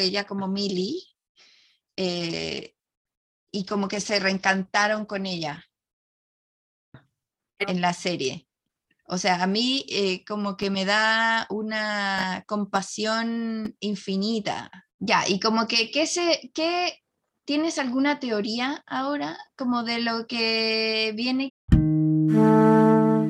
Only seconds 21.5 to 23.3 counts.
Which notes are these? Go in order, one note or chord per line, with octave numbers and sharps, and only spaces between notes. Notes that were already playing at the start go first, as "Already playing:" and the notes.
D#3
A3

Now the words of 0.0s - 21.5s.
ella como Millie eh, y como que se reencantaron con ella en la serie. O sea, a mí eh, como que me da una compasión infinita. Ya, y como que, ¿qué se, qué, ¿tienes alguna teoría ahora como de lo que viene?